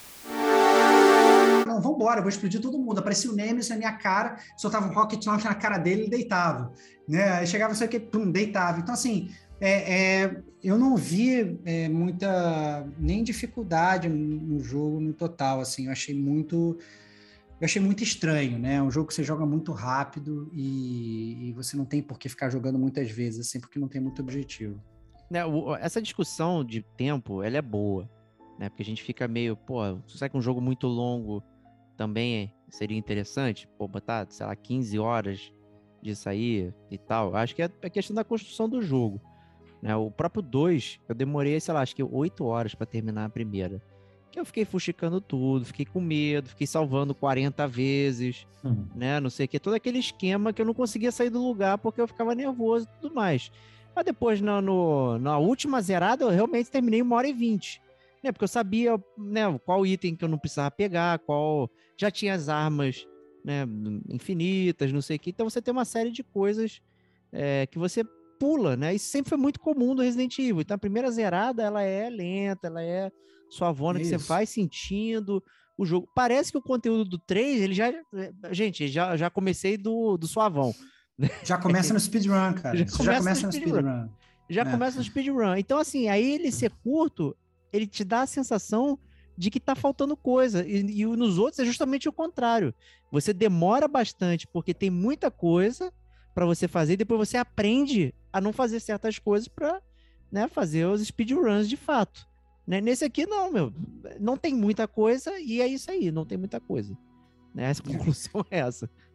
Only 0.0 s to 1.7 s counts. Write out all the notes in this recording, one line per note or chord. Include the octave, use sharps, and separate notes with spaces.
A#3 D4 F#4 G4 A4